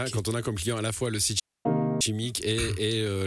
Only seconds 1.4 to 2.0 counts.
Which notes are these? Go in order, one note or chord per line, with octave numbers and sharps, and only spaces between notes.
C3 D#3 A#3 D#4 F5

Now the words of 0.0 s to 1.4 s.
a, quand on a comme client à la fois le site